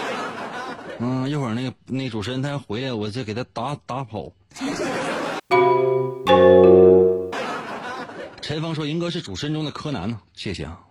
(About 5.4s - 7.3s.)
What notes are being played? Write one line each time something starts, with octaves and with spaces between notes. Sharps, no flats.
C3 F#4 F5 B5
F#2 C5 G#5 C#6
F4